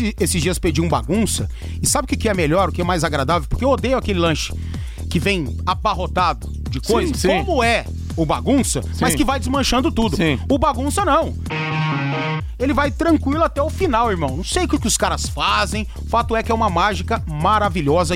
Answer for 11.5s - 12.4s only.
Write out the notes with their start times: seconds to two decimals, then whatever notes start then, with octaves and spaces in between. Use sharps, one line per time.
11.52 D#3
11.72 D#3
11.92 C#3
12.12 D#3